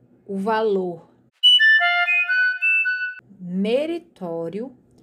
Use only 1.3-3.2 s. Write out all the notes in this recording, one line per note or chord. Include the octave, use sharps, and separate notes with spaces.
F#7
A6
F5
D#7
F#6
E7
F#6